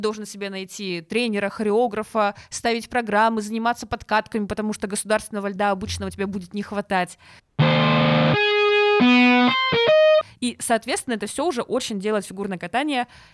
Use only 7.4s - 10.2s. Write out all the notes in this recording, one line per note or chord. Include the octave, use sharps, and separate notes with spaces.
D#2 C5
G#4
B3
C5
A#4
D#5